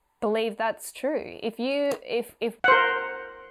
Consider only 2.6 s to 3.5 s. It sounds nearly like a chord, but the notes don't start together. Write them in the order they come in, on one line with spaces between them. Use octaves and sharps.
F#5 C5 A#4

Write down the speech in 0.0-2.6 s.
believe that's true. If you, if if